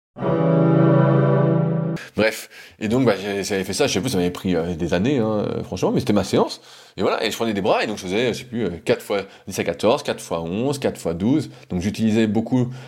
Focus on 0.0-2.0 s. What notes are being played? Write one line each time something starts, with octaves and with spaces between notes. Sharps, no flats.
C#3 E3 G3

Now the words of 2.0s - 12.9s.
bref, et donc bah, j'avais fait ça, je sais plus, ça m'avait pris euh, des années, hein, franchement, mais c'était ma séance. Et voilà, et je prenais des bras, et donc je faisais, je sais plus, 4 fois 10 à 14, 4 fois 11, 4 fois 12. Donc j'utilisais beaucoup